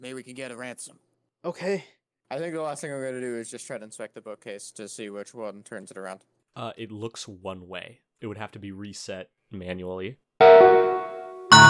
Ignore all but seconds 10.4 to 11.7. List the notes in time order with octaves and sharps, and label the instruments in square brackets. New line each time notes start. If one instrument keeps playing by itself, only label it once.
[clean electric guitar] A#4 E5 F#5
F#4
[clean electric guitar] D2 A2 A#5 [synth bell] C#6 F#6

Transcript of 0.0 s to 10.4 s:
Maybe we can get a ransom. Okay. I think the last thing I'm gonna do is just try to inspect the bookcase to see which one turns it around. Uh, it looks one way. It would have to be reset manually